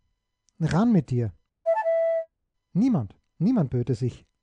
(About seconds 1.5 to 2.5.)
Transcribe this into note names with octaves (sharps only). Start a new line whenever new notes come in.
E5
A5
E5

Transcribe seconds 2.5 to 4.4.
Niemand. Niemand böte sich